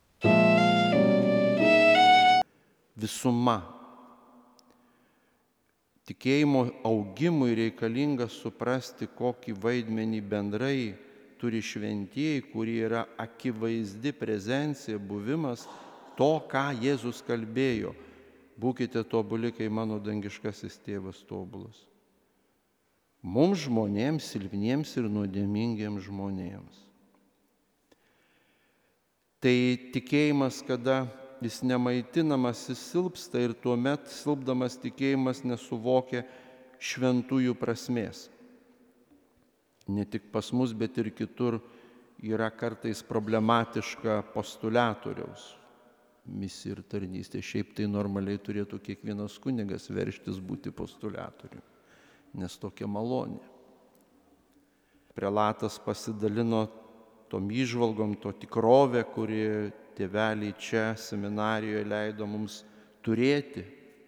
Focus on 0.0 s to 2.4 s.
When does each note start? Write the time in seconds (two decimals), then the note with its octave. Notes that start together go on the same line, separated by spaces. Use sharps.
0.24 A#2 F3 G#3 E5
0.58 F5
0.92 B2 G3 A#3 C#4 D5
1.26 D5
1.60 A#3 D#4 G#4 E5
1.95 F#5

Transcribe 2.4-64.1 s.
Visuma. Tikėjimo augimui reikalinga suprasti, kokį vaidmenį bendrai turi šventieji, kurie yra akivaizdi prezencija, buvimas to, ką Jėzus kalbėjo. Būkite tobuli, kai mano dangiškasis tėvas tobulas. Mums žmonėms, silpniems ir nuodėmingiems žmonėms. Tai tikėjimas, kada jis nemaitinamas, jis silpsta ir tuomet silpdamas tikėjimas nesuvokia šventųjų prasmės ne tik pas mus, bet ir kitur yra kartais problematiška postulatoriaus misija ir tarnystė. Šiaip tai normaliai turėtų kiekvienas kunigas verštis būti postulatoriumi, nes tokia malonė. Prelatas pasidalino tom įžvalgom, to tikrovę, kuri tėveliai čia seminarijoje leido mums turėti